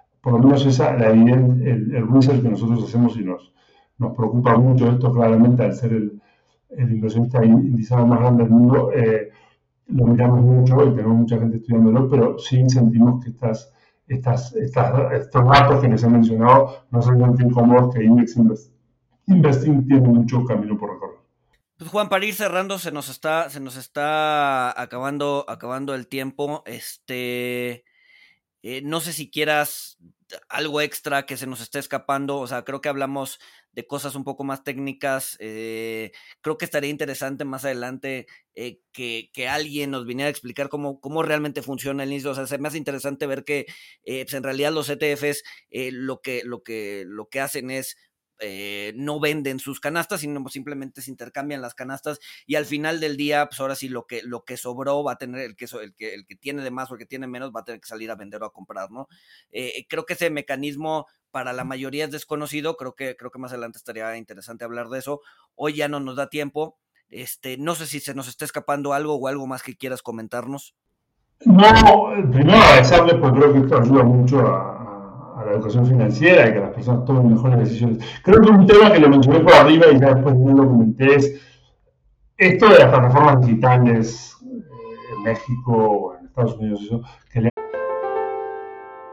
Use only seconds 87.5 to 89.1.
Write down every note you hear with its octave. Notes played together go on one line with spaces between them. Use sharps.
A4
C5
A4
G4
A4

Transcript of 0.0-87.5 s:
Por lo menos esa, la el, el que nosotros hacemos y nos, nos preocupa mucho esto claramente al ser el, el inversionista indizado más grande del mundo, eh, lo miramos mucho y tenemos mucha gente estudiándolo, pero sí sentimos que estas, estas, estas, estos datos que les he mencionado no son tan incómodos que Index Investing tiene mucho camino por recorrer. Pues Juan, para ir cerrando, se nos está, se nos está acabando, acabando el tiempo. Este, eh, no sé si quieras algo extra que se nos esté escapando. O sea, creo que hablamos de cosas un poco más técnicas. Eh, creo que estaría interesante más adelante eh, que, que, alguien nos viniera a explicar cómo, cómo realmente funciona el inicio. O sea, se me hace interesante ver que pues en realidad los ETFs lo, que, lo, que, lo que hacen es eh, no venden sus canastas, sino simplemente se intercambian las canastas y al final del día, pues ahora sí lo que, lo que sobró va a tener el que, el que, el que tiene de más o el que tiene menos va a tener que salir a vender o a comprar, ¿no? Eh, creo que ese mecanismo para la mayoría es desconocido, creo que, creo que más adelante estaría interesante hablar de eso. Hoy ya no nos da tiempo. Este, no sé si se nos está escapando algo o algo más que quieras comentarnos. No, primero agradecerle porque creo que ayuda mucho a, a la educación financiera y que las personas tomen mejores decisiones. Creo que un tema que lo mencioné por arriba y ya después no lo comenté es esto de las plataformas digitales eh, en México o en Estados Unidos, eso, que le